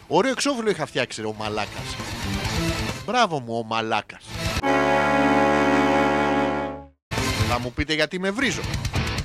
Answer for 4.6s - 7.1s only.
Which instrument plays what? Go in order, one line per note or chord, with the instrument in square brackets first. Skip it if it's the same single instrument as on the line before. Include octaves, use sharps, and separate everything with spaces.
[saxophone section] D2 C#4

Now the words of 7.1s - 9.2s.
Θα μου πείτε γιατί με βρίζω.